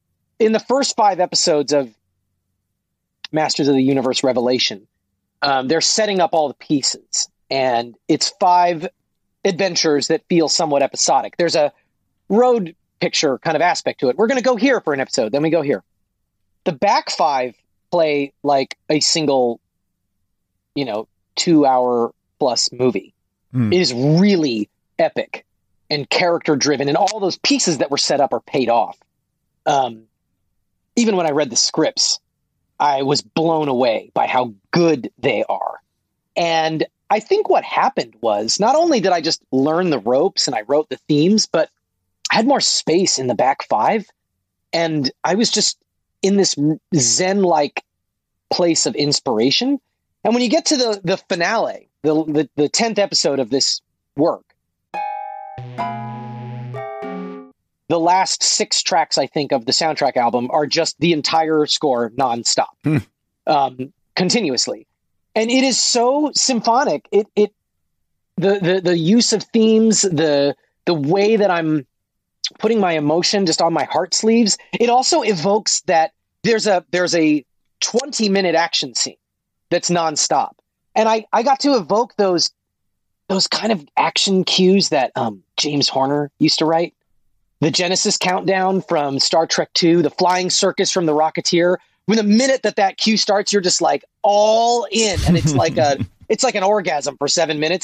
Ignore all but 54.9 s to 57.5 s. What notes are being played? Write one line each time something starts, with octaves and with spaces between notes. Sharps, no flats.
D#5 G5 G#5
B2
A3 F5 G#5 B5
G#4 E5 G5
F#3 C4 G#4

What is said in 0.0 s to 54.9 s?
in the first five episodes of Masters of the Universe Revelation, um, they're setting up all the pieces, and it's five adventures that feel somewhat episodic. There's a road picture kind of aspect to it. We're going to go here for an episode, then we go here. The back five play like a single, you know, two hour plus movie. Hmm. It is really epic and character driven, and all those pieces that were set up are paid off. Um, even when I read the scripts, I was blown away by how good they are. And I think what happened was not only did I just learn the ropes and I wrote the themes, but I had more space in the back five. And I was just in this Zen like place of inspiration. And when you get to the, the finale, the, the, the 10th episode of this work,